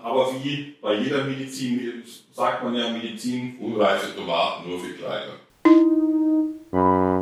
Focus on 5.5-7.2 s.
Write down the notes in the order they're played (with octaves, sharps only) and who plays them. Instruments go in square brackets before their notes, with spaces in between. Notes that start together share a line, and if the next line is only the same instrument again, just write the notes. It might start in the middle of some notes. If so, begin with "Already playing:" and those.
[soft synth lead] D#4 [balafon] E4
[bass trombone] F#2 [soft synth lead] B5